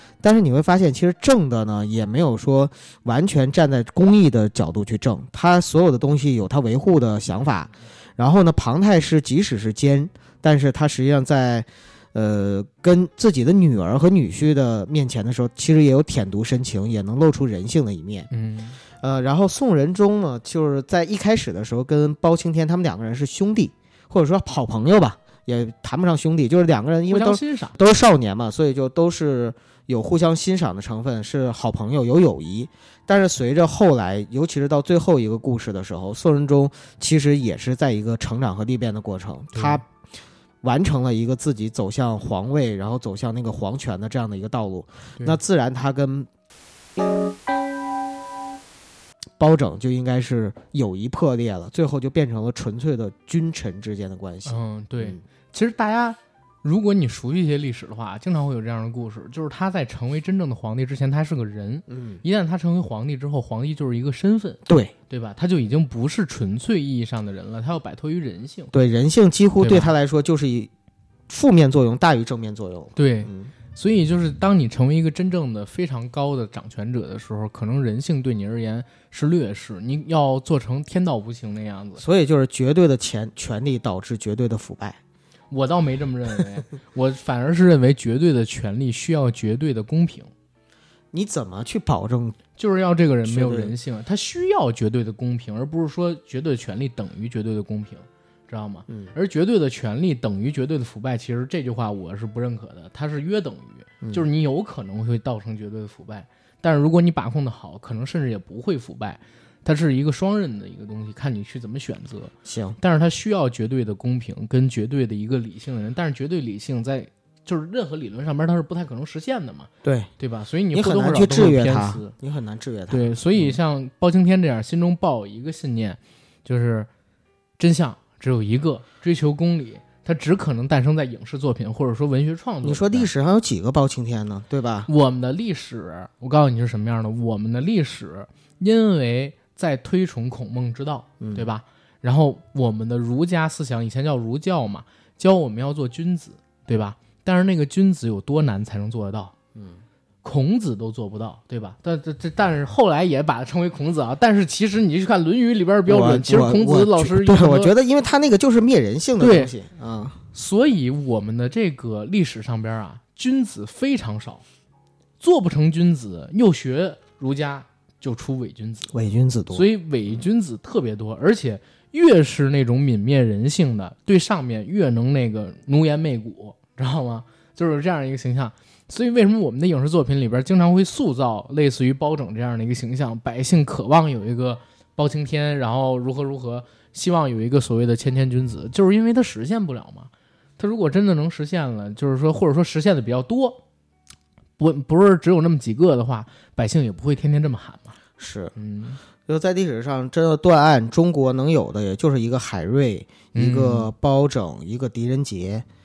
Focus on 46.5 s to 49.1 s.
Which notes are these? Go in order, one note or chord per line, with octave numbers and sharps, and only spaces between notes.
F#3 C#4 G#4 D5 D#5
C#4 G5 B5